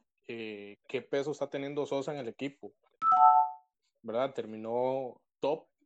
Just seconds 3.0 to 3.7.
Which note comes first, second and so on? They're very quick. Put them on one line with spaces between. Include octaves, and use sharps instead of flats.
E6 D#6 F#5 A5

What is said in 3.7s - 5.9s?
¿verdad? Terminó top,